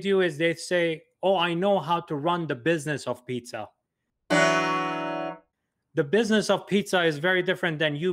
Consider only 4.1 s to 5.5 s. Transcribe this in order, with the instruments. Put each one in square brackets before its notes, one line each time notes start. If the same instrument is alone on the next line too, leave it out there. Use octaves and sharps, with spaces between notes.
[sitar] E3 F#3 D4